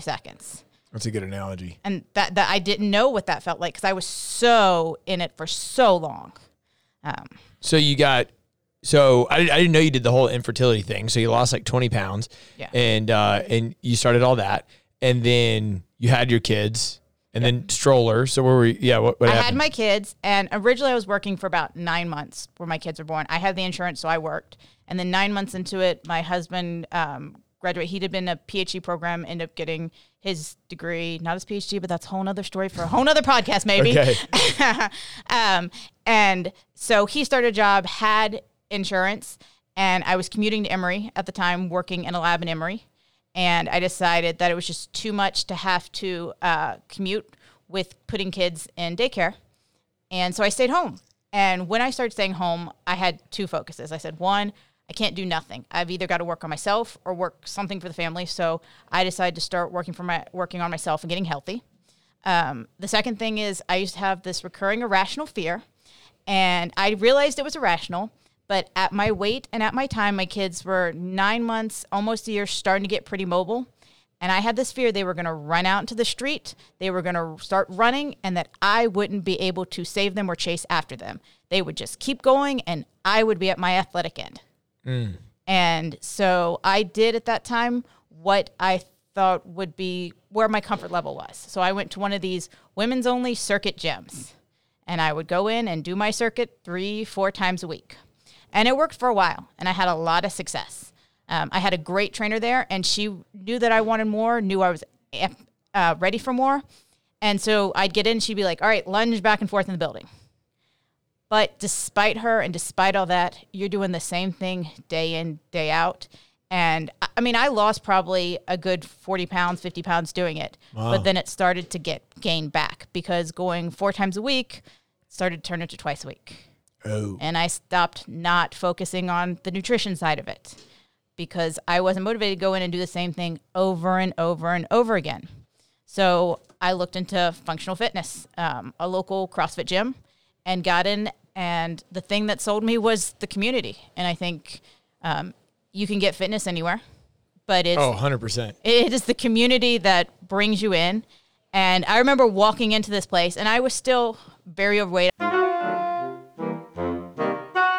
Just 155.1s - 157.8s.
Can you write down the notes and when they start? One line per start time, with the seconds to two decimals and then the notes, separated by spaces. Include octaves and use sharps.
155.20 G#2 F4
155.31 F#4
155.41 F4
155.60 D#3 F#3 A3 D4
155.99 C3
156.38 E3 G3 A#3
156.77 F2
157.16 C3 D#3 G3 A#3
157.56 F#4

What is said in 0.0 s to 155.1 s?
seconds. That's a good analogy. And that, that I didn't know what that felt like because I was so in it for so long. Um, So you got, so I, I didn't know you did the whole infertility thing. So you lost like 20 pounds Yeah. and, uh, and you started all that. And then you had your kids And then stroller. So where were we? Yeah. What, what I happened? had my kids, and originally I was working for about nine months where my kids were born. I had the insurance, so I worked. And then nine months into it, my husband um, graduated. He'd been a PhD program, ended up getting his degree, not his PhD, but that's a whole other story for a whole other podcast, maybe. Um, and so he started a job, had insurance, and I was commuting to Emory at the time, working in a lab in Emory. And I decided that it was just too much to have to uh, commute with putting kids in daycare. And so I stayed home. And when I started staying home, I had two focuses. I said, one, I can't do nothing. I've either got to work on myself or work something for the family. So I decided to start working for my working on myself and getting healthy. Um, the second thing is I used to have this recurring irrational fear, and I realized it was irrational. But at my weight and at my time, my kids were nine months, almost a year, starting to get pretty mobile. And I had this fear they were going to run out into the street, they were going to start running, and that I wouldn't be able to save them or chase after them. They would just keep going, and I would be at my athletic end. And so I did at that time what I thought would be where my comfort level was. So I went to one of these women's only circuit gyms, and I would go in and do my circuit three, four times a week. And it worked for a while, and I had a lot of success. Um, I had a great trainer there, and she knew that I wanted more, knew I was uh, ready for more. And so I'd get in, she'd be like, all right, lunge back and forth in the building. But despite her and despite all that, you're doing the same thing day in, day out. And I mean, I lost probably a good 40 pounds, 50 pounds doing it. But then it started to get gained back because going four times a week started to turn into twice a week. oh. And I stopped not focusing on the nutrition side of it because I wasn't motivated to go in and do the same thing over and over and over again. So I looked into functional fitness, um, a local CrossFit gym, and got in. And the thing that sold me was the community. And I think um, you can get fitness anywhere, but it's Oh, 100%. it is the community that brings you in. And I remember walking into this place, and I was still very overweight.